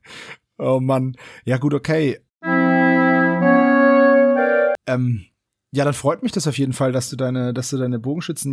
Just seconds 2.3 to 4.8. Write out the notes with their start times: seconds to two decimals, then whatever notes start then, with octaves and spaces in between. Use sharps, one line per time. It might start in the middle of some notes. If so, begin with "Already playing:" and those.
2.45 F3 C4 E4
3.41 B3 C#4 C#5
4.35 A#4 B4 C#5 D5 F5 G5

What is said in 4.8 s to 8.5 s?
Ähm, ja, dann freut mich das auf jeden Fall, dass du deine, dass du deine Bogenschützen